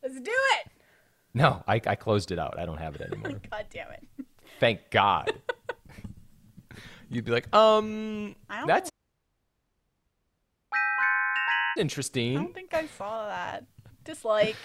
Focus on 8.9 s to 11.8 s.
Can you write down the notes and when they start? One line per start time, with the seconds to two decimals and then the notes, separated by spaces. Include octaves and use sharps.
10.72 G#5 E6 G6 A#6 B6 D#7
10.98 C6 F#6 G6 A6 C#7
11.36 A#6 E7 F7
11.48 A#5 G#6 A#6 B6 D#7 F#7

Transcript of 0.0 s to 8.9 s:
Let's do it. No, I, I closed it out. I don't have it anymore. God damn it. Thank God. You'd be like, um, that's